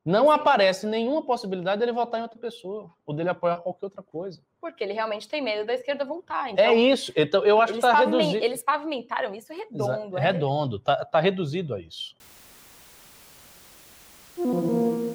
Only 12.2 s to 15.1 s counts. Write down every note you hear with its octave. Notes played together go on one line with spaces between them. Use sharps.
F4
B3
F3
E3
A#3